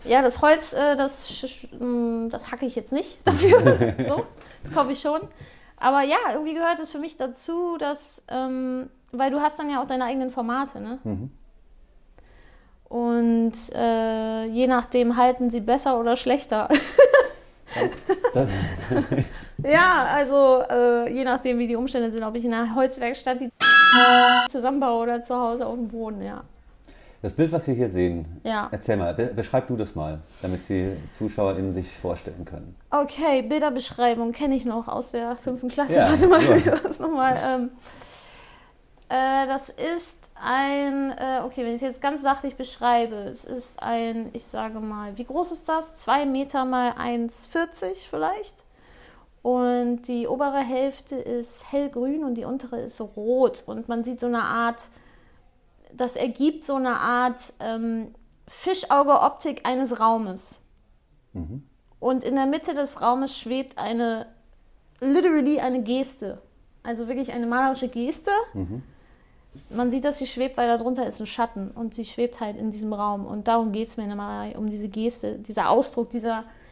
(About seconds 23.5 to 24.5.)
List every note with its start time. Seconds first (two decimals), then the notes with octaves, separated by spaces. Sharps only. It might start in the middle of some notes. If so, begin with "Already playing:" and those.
23.61 E6 G#6
23.92 B3 B5 F6 F#6